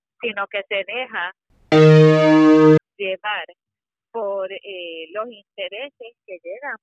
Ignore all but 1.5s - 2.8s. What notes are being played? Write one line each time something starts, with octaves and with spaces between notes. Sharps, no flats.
D#3